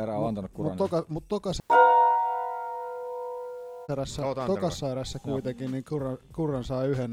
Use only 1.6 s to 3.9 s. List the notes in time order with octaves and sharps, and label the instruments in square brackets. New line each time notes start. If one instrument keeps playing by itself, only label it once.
[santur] B4 F5 F#5 A#5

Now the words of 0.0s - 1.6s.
erää oon antanut Mutta Kurranille. toka, mut tokas